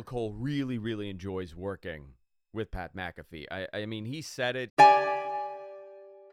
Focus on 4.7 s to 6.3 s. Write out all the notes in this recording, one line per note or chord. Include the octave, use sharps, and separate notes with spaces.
G4 D5 G#5